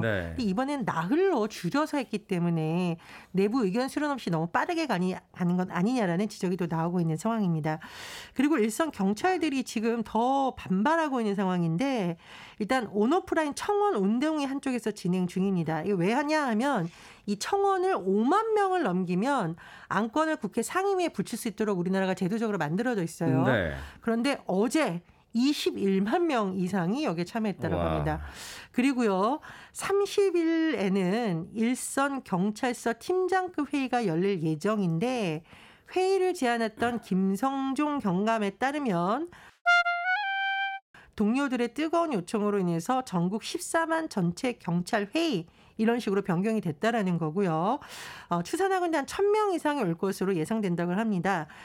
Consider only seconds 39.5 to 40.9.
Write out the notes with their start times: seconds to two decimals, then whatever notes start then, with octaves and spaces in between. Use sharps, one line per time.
39.66 F5
39.85 F5
40.04 F#5
40.16 G#5
40.23 G5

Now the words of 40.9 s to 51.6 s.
동료들의 뜨거운 요청으로 인해서 전국 14만 전체 경찰 회의 이런 식으로 변경이 됐다라는 거고요. 어, 추산하건대 한 1000명 이상이 올 것으로 예상된다고 합니다.